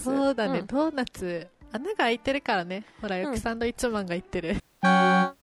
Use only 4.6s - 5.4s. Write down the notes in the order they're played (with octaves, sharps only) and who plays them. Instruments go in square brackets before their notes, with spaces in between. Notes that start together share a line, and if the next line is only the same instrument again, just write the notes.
[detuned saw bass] F#3 [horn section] C#4 F#5 G5